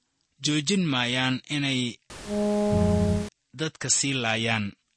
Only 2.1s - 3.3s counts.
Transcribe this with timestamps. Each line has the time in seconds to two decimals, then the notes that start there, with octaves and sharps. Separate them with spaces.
2.28 G#3
2.71 D#1 F#2 F3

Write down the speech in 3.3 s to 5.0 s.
dadka sii laayaan.